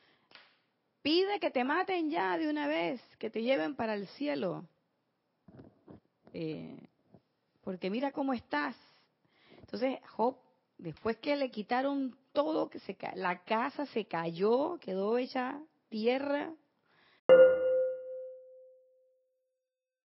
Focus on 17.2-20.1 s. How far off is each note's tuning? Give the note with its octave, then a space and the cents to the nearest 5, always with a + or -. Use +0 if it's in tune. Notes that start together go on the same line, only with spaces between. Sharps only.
C5 -30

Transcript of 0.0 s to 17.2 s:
pide que te maten ya de una vez, que te lleven para el cielo. Eh, porque mira cómo estás. Entonces Job, después que le quitaron todo, que se la casa se cayó, quedó hecha tierra,